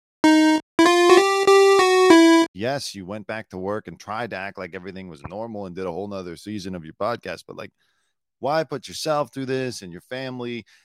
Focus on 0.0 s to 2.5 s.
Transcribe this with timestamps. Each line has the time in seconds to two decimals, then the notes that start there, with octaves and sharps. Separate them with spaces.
0.24 D#4
0.79 E4
0.86 F4
1.10 F#4
1.17 G4
1.47 G4
1.79 F#4
2.10 E4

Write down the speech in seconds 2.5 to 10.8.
Yes, you went back to work and tried to act like everything was normal and did a whole nother season of your podcast, but like why put yourself through this and your family